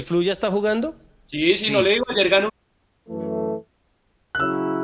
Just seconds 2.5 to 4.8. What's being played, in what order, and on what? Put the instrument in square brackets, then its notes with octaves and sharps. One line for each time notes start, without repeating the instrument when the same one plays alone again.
[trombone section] F#2 E3 A3
[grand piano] F#6
[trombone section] C#3 F#3 C#4 E4 [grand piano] E6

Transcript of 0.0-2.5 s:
Flu ya está jugando? Sí, sí, Sí. no le digo, ayer ganó